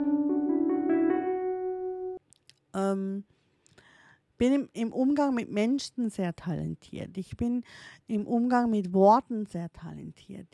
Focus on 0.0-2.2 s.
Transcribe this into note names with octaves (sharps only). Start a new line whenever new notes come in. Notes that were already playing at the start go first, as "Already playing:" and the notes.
Already playing: C#4 D4
F#4
E4
F#4
E4
F#4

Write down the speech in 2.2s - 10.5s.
Ähm, bin im, im, Umgang mit Menschen sehr talentiert. Ich bin im Umgang mit Worten sehr talentiert.